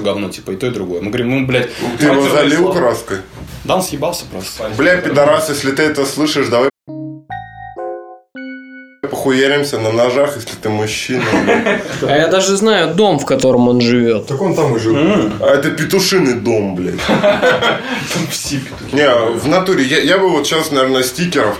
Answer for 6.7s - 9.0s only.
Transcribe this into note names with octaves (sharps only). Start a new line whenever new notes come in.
C#3 D#4
A1 F#5 G5 A#6
F4 G#4 C5 F#5
C4 F#6 C#7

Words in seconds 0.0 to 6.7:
говно, типа, и то, и другое. Мы говорим, ну, блядь, Ты его залил краской? Да, он съебался просто. Бля, пидорас, если ты это слышишь, давай